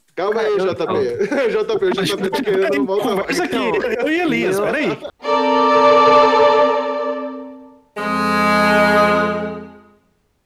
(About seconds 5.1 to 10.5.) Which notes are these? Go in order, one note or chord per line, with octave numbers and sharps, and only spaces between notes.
C4 A4 A#4 D5
F2 G#3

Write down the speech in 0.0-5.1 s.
Calma aí, JP. JP, o JP tá querendo voltar mais. Conversa aqui, eu e Elias, peraí.